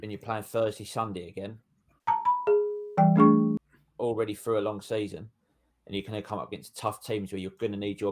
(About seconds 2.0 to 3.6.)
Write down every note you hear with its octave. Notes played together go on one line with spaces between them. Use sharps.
A5 A#5
B5
G#4
E3 G3 G5
A3 D4 G#4 C#6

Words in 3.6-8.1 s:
already through a long season, and you're going to come up against tough teams where you're going to need your